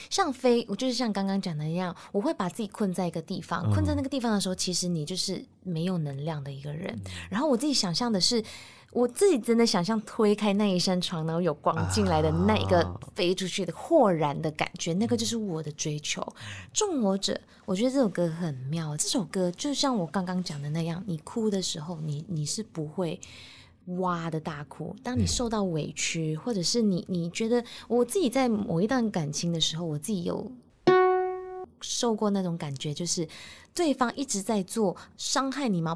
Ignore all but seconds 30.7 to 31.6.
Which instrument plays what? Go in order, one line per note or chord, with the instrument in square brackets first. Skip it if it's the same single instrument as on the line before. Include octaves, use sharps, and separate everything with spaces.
[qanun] F#4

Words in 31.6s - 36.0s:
受过那种感觉，就是对方一直在做伤害你吗？